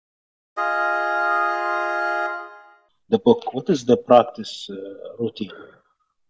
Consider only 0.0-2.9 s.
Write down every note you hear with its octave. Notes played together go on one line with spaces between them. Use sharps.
F4 G#4 D#5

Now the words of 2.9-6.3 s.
the book. What is the practice uh, routine?